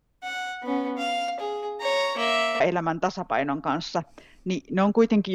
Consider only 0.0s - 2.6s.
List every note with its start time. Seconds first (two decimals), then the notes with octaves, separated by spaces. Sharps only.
0.23 F#5
0.63 B3 C#4
0.98 F5
1.40 G#4
1.80 C#5 A#5
2.17 A#3 E5